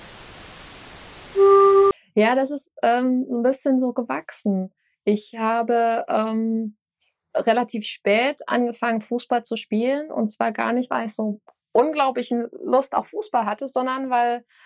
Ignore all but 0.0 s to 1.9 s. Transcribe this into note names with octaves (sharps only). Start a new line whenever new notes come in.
G4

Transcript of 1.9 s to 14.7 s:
ja, das ist ähm, ein bisschen so gewachsen. Ich habe ähm, relativ spät angefangen, Fußball zu spielen. Und zwar gar nicht, weil ich so unglaublichen Lust auf Fußball hatte, sondern weil